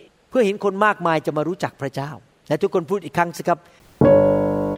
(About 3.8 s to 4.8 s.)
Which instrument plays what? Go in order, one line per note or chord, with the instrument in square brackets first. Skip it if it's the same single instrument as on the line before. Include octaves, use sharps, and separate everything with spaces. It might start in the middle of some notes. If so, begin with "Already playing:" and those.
[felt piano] G1 C#5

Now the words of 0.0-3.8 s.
เพื่อเห็นคนมากมายจะมารู้จักพระเจ้าและทุกคนพูดอีกครั้งสิครับ